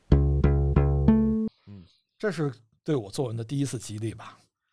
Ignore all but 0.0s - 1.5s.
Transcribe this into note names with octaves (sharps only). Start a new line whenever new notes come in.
C#2
C#2
C#2
A3